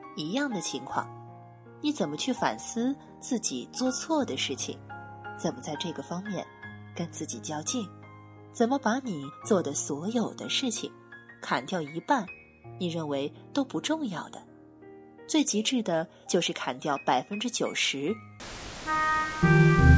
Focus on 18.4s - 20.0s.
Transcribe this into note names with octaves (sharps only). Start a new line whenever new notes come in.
D#4
D#3 F3 G4
E1 D#2 C3 G5